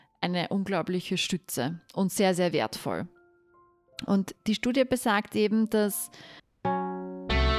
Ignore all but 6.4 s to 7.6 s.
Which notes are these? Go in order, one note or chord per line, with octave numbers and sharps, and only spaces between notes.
F#3 C#4
C2 F3 A3 F#4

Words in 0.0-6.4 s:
eine unglaubliche Stütze und sehr, sehr wertvoll. Und die Studie besagt eben, dass